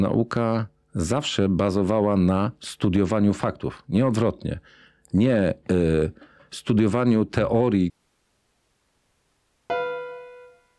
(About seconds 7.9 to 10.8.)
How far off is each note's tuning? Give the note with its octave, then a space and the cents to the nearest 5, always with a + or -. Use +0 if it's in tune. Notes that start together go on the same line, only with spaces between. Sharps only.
B4 +0 F5 +0